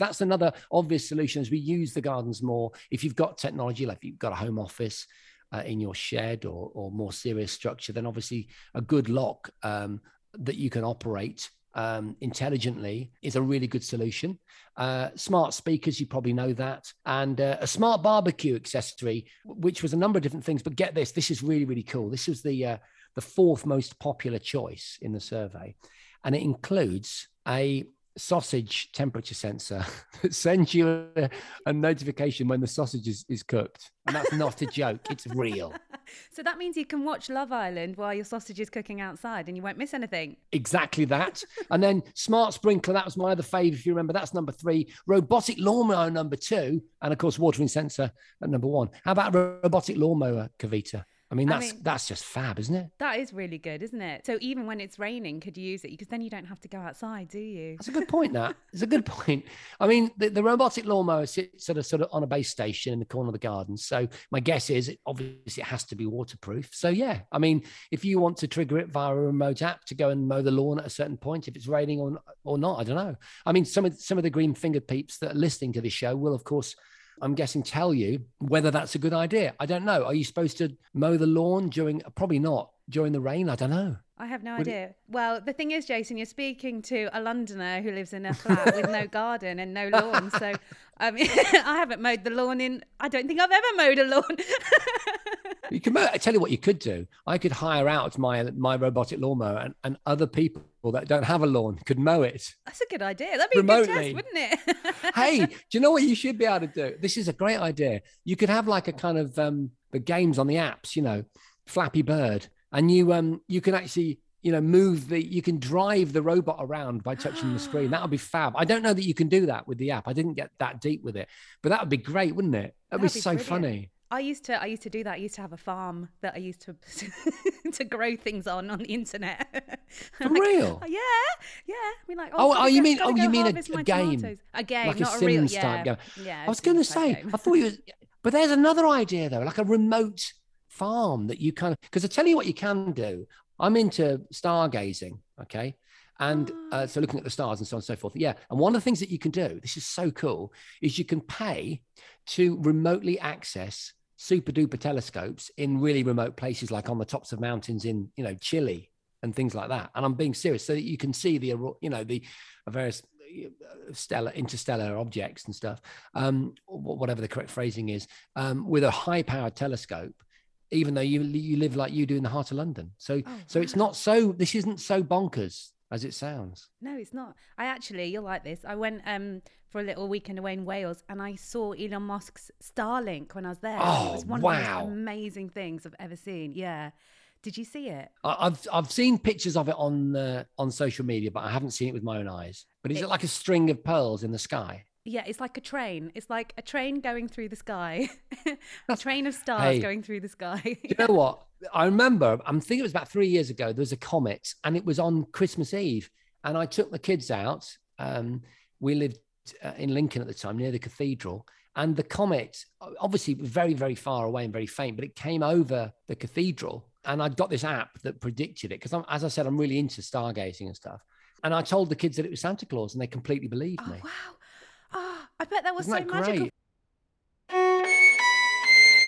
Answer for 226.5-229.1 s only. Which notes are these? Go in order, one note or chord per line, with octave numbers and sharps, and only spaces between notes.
F#4
C#7
B5
C7